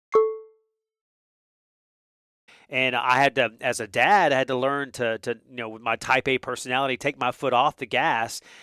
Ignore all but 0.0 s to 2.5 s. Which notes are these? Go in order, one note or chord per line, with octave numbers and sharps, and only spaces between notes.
A4 C#6 C7